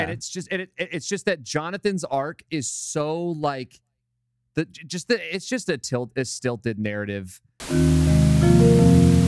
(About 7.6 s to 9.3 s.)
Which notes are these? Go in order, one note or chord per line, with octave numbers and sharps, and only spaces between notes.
D#2 D#3 C4 F4
C3 D#3 G#3
C3 F3 A#3 F4
A#4
F2 C3 F3 C4